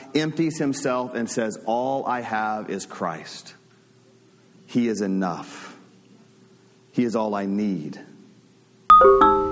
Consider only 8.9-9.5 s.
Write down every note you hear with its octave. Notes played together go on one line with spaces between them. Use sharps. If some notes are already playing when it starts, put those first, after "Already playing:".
Already playing: D#6
G4 C5
D#4 E6